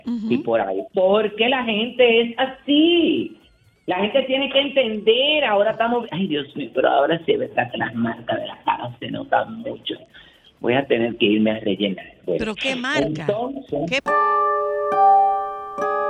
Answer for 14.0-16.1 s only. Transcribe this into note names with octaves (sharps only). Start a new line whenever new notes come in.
G#4 D5 A5
G5
G#4 D5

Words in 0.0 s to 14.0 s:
Y por ahí. Porque la gente es así. La gente tiene que entender, ahora estamos, ay Dios mío, pero ahora sí verdad que las marcas de la cara se notan mucho. Voy a tener que irme a rellenar. Bueno, Pero qué marca, entonces, qué ¿eh?